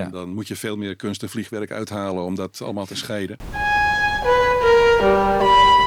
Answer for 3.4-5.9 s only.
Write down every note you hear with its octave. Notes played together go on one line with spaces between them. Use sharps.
G#5
B4
A#4
G3
B5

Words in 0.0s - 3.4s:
Ja. En dan moet je veel meer kunst en vliegwerk uithalen om dat allemaal te scheiden.